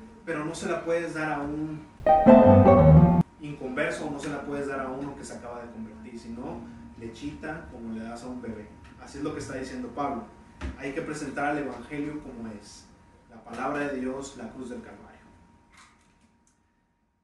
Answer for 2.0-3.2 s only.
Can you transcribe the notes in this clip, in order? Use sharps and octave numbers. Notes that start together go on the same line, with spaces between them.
D#5 G5
A3 B3 C5 E5 F5 A5
G2 B3
F#2 G4 A4 C#5
D#2
F3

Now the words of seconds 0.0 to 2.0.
pero no se la puedes dar a un